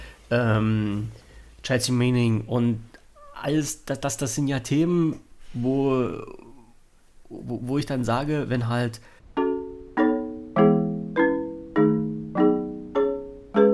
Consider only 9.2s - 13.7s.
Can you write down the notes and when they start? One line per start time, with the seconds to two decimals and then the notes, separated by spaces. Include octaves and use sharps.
9.37 C#4 F#4 A4
9.97 B3 D#4 A4 C#5
10.56 E3 G#3 B3 E4 G#4
11.16 C#4 E4 B4
11.76 D#3 A3 D#4 G#4
12.35 F#3 B3 D#4 G#4
12.95 C#4 G#4 C#5
13.54 G#3 C#4 G#4 B4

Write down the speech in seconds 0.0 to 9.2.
Ähm, Chelsea Manning und alles, das, das, das sind ja Themen, wo, wo, wo ich dann sage, wenn halt